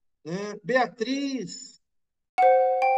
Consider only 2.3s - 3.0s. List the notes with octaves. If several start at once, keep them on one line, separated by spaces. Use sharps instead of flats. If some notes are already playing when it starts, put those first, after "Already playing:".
C5 F#5
G5